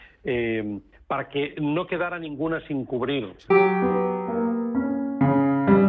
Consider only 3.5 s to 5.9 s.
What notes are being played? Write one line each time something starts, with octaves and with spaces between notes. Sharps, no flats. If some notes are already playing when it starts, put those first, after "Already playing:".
Already playing: F#3 G4
B3
A#3
C#4
C#3
G3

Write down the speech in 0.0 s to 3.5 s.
Eh, para que no quedara ninguna sin cubrir.